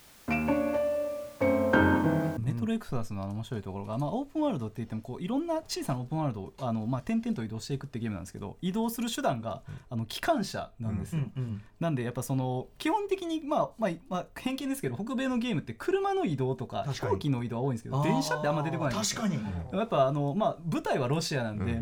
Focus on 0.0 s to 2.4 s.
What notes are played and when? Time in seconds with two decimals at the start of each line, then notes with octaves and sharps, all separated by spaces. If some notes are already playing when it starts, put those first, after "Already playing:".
0.28 D#2 F5 D7 E7
0.48 D4 C#5
0.74 D5
1.41 F#2 A3 C4 C#7
1.73 F#1 F2 G3 D#4 F6 G6
2.04 D#3 E3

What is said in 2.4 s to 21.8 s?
んん。メトロエクソダスのあの面白いところが、まあ、オープンワールドって言ってもこういろんな小さなオープンワールドをあの、まあ、点々と移動していくってゲームなんですけど移動する手段があの機関車なんですよ、うんうんなんでやっぱその基本的に、まあまあまあ、偏見ですけど北米のゲームって車の移動とか飛行機の移動は多いんですけど電車ってあんま出てこないんですよ。確かに、やっぱあの、まあ、舞台はロシアなんで、うん。